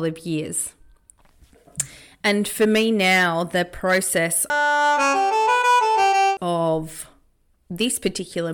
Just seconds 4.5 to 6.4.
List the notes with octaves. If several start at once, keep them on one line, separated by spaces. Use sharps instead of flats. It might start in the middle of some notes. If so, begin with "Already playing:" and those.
Already playing: D4
C#4
G4
A4
B4
B4
A4
G4
G4